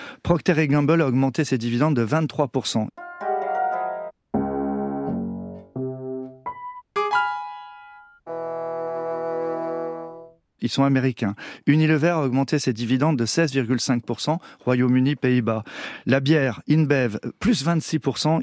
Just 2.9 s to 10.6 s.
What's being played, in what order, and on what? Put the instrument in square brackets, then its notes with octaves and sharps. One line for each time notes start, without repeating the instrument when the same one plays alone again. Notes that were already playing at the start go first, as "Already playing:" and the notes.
[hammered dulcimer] F4
G3 G#3 F#4 G4
F#3 F5
A#4 F#5
F3 E4 D#5
[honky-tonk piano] C#2
F#1
C3
B5
[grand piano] G#4 D6
G#5 B5 F6
[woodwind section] B2 E3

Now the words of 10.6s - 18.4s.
Ils sont américains. Unilever a augmenté ses dividendes de 16,5%. Royaume-Uni, Pays-Bas. La bière, InBev, plus 26%.